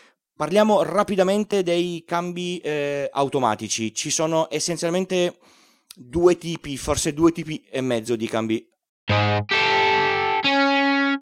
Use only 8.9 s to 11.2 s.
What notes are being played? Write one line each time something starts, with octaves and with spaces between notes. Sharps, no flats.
G#2 G#3
G4 A4
C#4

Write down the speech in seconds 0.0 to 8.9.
Parliamo rapidamente dei cambi eh, automatici. Ci sono essenzialmente due tipi, forse due tipi e mezzo di cambi